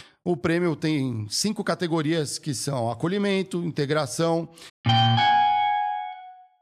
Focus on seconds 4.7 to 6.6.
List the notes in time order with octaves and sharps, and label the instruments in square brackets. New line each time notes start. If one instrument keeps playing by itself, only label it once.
[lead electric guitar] A#2 G5
F#5 G#5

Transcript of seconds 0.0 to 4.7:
O prêmio tem cinco categorias que são acolhimento, integração,